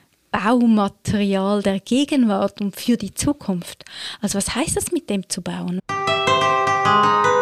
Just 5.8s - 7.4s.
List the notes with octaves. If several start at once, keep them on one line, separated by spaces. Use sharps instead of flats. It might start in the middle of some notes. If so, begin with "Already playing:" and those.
G4
E5
C5
G4
G4
G#3
D#4
B4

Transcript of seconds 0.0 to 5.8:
Baumaterial der Gegenwart und für die Zukunft. Also was heißt das mit dem zu bauen?